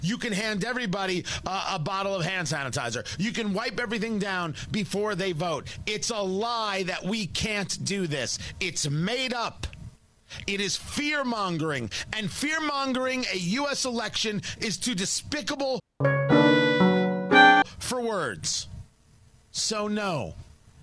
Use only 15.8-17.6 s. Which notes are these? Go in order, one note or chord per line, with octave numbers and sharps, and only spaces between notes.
C#3 C#5
D#3 A#3 D4 B4
F#3
C4 D4 G#4 G5